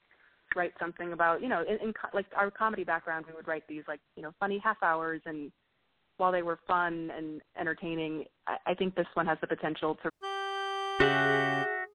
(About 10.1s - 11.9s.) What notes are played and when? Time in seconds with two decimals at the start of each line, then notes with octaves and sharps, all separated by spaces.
10.23 G4 G6
11.00 C#3 F#4 G#4 E5 F#5